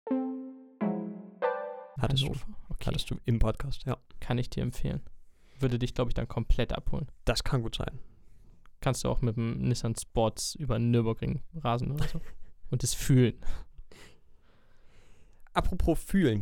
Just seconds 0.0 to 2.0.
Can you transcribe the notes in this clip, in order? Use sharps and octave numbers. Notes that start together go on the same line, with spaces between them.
C4 A4
F3 F#3 G#3 E4
B4 C5 D5 G5 A5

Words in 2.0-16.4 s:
Hattest du. Okay, Hattest du im Podcast, ja. kann ich dir empfehlen. Würde dich, glaube ich, dann komplett abholen. Das kann gut sein. Kannst du auch mit dem Nissan Sports über den Nürburgring rasen oder so. und es fühlen. Apropos fühlen.